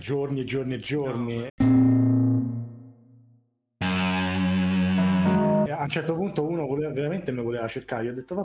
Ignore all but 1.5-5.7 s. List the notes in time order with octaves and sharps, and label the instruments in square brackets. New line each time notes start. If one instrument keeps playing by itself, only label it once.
[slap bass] A#2 C4
[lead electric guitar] F#2 [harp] G#5
[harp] E3
D#3 G#3 F#4